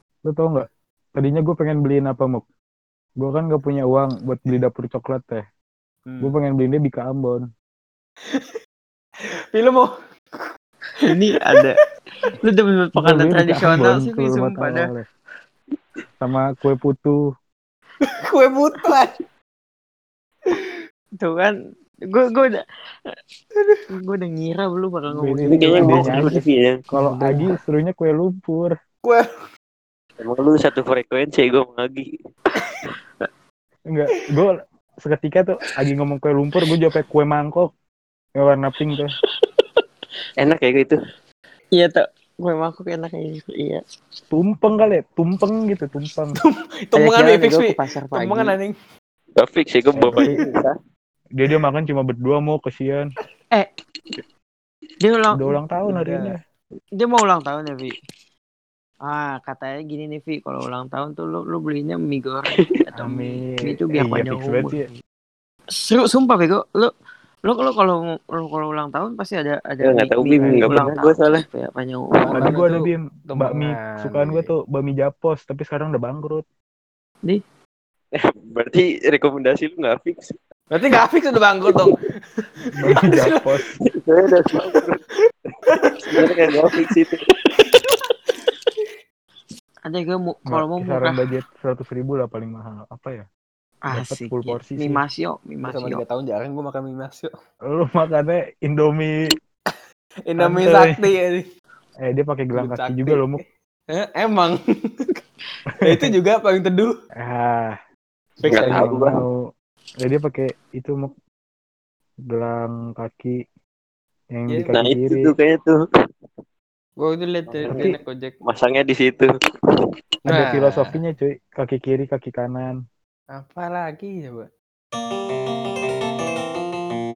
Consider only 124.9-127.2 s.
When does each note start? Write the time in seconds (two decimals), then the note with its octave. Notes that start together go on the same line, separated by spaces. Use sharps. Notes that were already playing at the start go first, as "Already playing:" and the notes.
124.93 A#3 D5
125.11 G3
125.29 C3
125.47 A#3
125.65 G3
125.76 C5
125.83 C3
125.89 A#4
126.01 A#3 A4
126.19 E3 D5
126.27 C5
126.36 C4 A#4
126.55 F3
126.73 F3
126.90 A#2